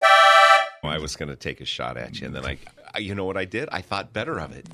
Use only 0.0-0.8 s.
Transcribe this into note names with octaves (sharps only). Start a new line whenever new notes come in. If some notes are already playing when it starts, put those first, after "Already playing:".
D5 E5 G5